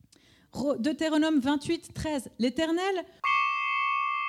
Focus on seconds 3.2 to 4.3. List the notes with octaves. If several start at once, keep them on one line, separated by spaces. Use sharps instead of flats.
C#6 D6 C7 C#7 E7 G7